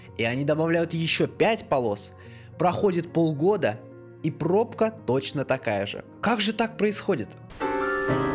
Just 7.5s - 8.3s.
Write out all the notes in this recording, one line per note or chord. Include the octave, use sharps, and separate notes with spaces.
C#4 D4 F#4 G4 A4 C5
D6 E6 F6 A6
G#1 C3 C#4 D#4 D5 E5